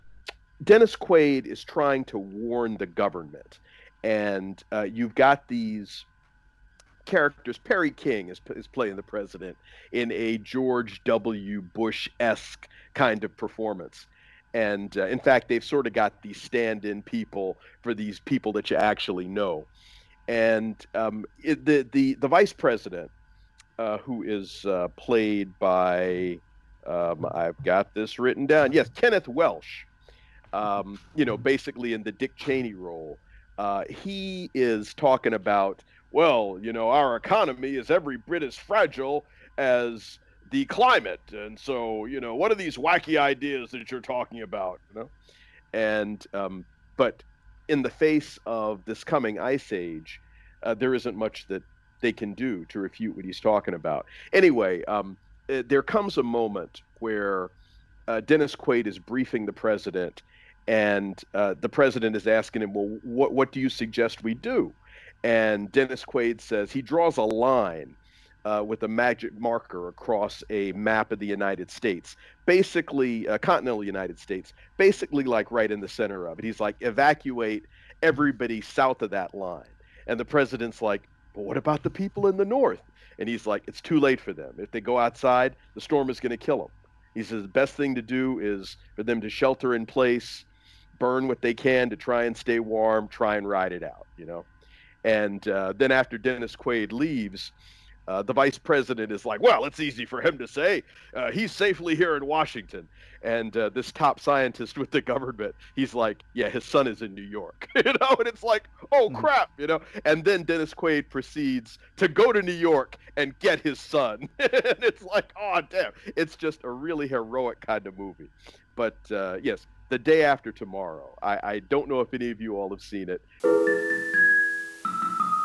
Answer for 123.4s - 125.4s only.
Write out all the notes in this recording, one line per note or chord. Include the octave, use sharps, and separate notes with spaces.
E4 G#4 B4
A6
A6
G#6
E6
E6
D#6